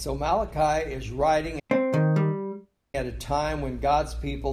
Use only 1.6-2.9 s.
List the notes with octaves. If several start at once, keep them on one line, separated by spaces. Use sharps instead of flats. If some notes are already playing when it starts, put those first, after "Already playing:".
C4
D#3
G3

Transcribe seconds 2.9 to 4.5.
at a time when God's people,